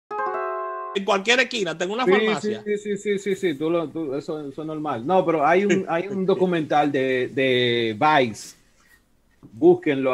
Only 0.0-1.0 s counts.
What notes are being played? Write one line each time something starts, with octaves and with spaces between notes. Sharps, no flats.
G#4
C5
F#4
E5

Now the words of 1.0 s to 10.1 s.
en cualquier esquina, tengo una farmacia. Sí, sí, sí, sí, sí, tú lo, eso, es normal. No, pero hay un, hay un documental de, de Vice, búsquenlo